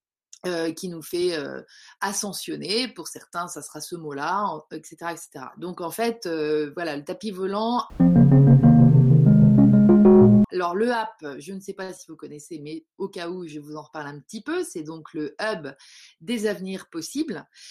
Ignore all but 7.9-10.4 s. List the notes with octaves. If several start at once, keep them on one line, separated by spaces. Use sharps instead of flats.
F3 C4
C#3 A#3
C#3 C4
C3 A#3
D#3 A#3
C3
C3
D#3
G#3
C3
G#3 C#4
G#3
G#3 F4
G#3 F#4
A#2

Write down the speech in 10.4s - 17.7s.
Alors le app, je ne sais pas si vous connaissez, mais au cas où, je vous en reparle un petit peu. C'est donc le hub des avenirs possibles,